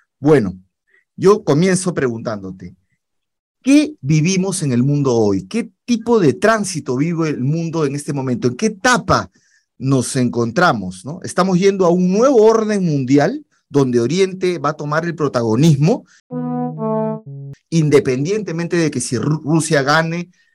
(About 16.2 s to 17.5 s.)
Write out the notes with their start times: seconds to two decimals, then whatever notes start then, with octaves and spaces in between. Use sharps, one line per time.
16.32 D#3 B3
16.79 A3
17.26 C#3